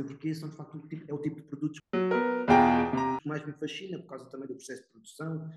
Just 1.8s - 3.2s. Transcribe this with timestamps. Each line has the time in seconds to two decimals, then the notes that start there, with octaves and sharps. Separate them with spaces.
1.93 F#3
2.11 B3 A#4
2.48 E2 B2 F4 G#4 G5 A#5
2.93 C3 A#5